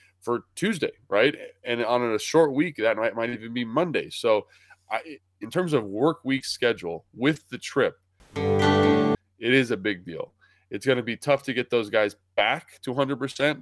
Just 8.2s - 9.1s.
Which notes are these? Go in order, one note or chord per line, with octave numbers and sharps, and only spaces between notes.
G2 D3
A3 D4 G4
A2 D3